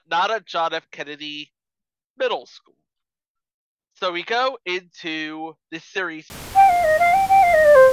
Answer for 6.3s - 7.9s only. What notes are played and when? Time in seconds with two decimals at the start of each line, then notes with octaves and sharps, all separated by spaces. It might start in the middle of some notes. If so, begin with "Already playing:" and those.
6.55 G5
6.69 F5
6.84 D#5
6.99 F5
7.13 G5
7.29 G5
7.43 F5
7.53 D#5
7.64 D5
7.75 C5